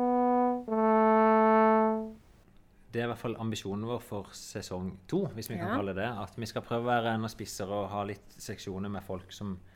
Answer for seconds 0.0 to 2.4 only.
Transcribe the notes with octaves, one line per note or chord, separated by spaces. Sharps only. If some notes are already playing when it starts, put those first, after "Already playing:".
Already playing: B3
A3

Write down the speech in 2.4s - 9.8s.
det er i hvert fall ambisjonen vår for sesong to, hvis vi kan kalle det det. At vi skal prøve å være enda spissere og ha litt seksjoner med folk som